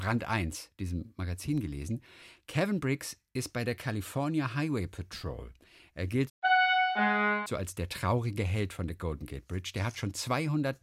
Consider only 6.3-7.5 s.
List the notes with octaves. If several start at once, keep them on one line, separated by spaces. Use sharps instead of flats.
F#5
G#3